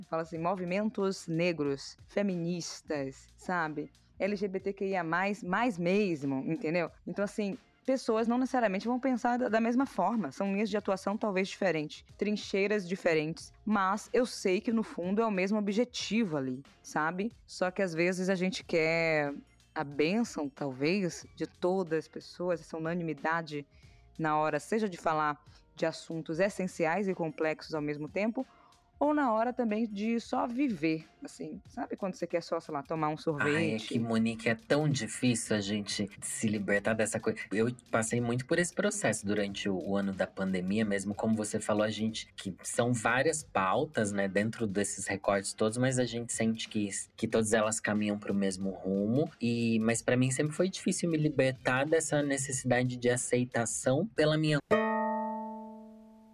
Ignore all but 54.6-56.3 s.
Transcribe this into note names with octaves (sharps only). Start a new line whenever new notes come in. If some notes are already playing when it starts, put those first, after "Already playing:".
A3 D#5